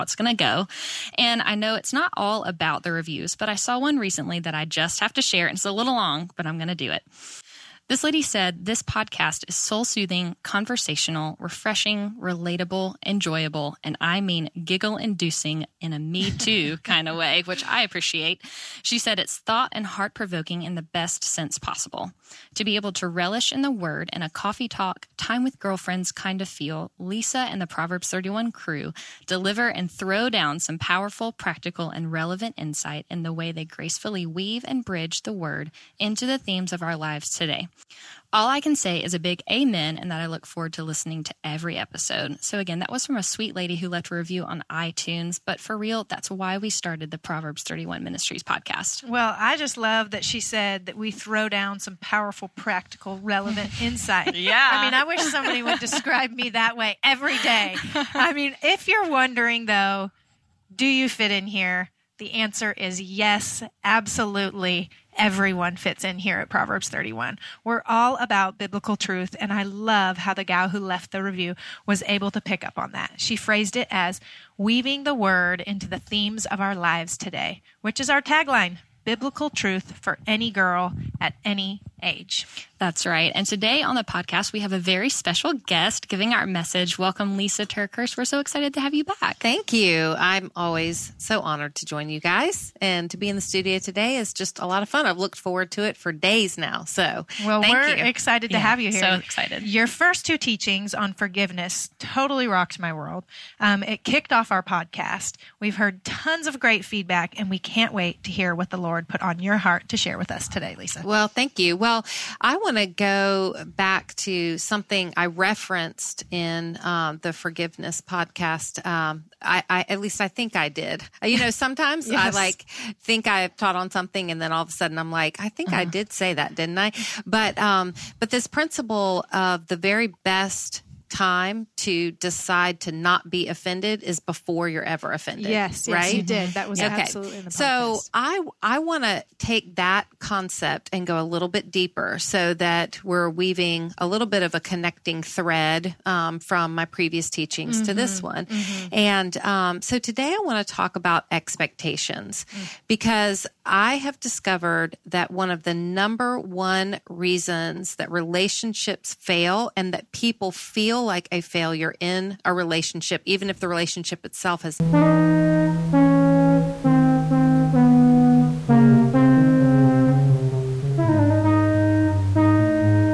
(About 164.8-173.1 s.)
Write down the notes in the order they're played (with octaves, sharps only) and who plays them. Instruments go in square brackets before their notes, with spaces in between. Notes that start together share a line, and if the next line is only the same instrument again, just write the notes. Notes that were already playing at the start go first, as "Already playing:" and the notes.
Already playing: [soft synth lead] E3
[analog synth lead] D4
D#4
C#4
[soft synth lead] D#3 [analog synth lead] C4
[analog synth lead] C4
C4
B3
[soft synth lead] C#3 [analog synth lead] A#3
[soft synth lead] C3
[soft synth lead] C#3 [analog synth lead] C4
[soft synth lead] D#3
C#3
C3
C#3
C3
C3
C#3
[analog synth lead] E4
[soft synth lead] A2
[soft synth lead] G#2 [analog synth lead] D#4
[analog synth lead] D4
D#4
[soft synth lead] G#2 [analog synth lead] D#4
[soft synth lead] G#2
G2
[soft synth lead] G#2 [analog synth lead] D#4
[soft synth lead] A2
G#2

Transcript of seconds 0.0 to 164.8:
it's going to go. And I know it's not all about the reviews but I saw one recently that I just have to share. It's a little long, but I'm going to do it. This lady said this podcast is soul soothing, conversational, refreshing, relatable, enjoyable, and I mean giggle inducing in a me too kind of way, which I appreciate. She said it's thought and heart provoking in the best sense possible. To be able to relish in the word and a coffee talk, time with girlfriends kind of feel, Lisa and the Proverbs 31 crew deliver and throw down some powerful, practical, and relevant insight in the way they gracefully weave and bridge the word into the themes of our lives today. All I can say is a big amen and that I look forward to listening to every episode. So again, that was from a sweet lady who left a review on iTunes, but for real, that's why we started the Proverbs 31 Ministries podcast. Well, I just love that she said that we throw down some powerful, practical, relevant insight. yeah. I mean, I wish somebody would describe me that way every day. I mean, if you're wondering though, do you fit in here? The answer is yes, absolutely. Everyone fits in here at Proverbs 31. We're all about biblical truth, and I love how the gal who left the review was able to pick up on that. She phrased it as weaving the word into the themes of our lives today, which is our tagline biblical truth for any girl at any age. That's right. And today on the podcast, we have a very special guest giving our message. Welcome, Lisa TerKeurst. We're so excited to have you back. Thank you. I'm always so honored to join you guys. And to be in the studio today is just a lot of fun. I've looked forward to it for days now. So, well, we're you. excited to yeah, have you here. So excited. Your first two teachings on forgiveness totally rocked my world. Um, it kicked off our podcast. We've heard tons of great feedback, and we can't wait to hear what the Lord put on your heart to share with us today, Lisa. Well, thank you. Well, I want to go back to something I referenced in um, the forgiveness podcast. Um, I, I, at least I think I did. Uh, you know, sometimes yes. I like think I've taught on something, and then all of a sudden I'm like, I think uh-huh. I did say that, didn't I? But um, but this principle of the very best time to decide to not be offended is before you're ever offended. Yes, right. Yes, you did. That was okay. absolutely. In the so I I want to take that concept and go a little bit deeper, so that we're weaving a little bit of a connecting thread um, from my previous teachings mm-hmm. to this mm-hmm. one. Mm-hmm. And um, so today I want to talk about expectations mm. because I have discovered that one of the number one reasons that relationships fail and that people feel like a failure in a relationship, even if the relationship itself has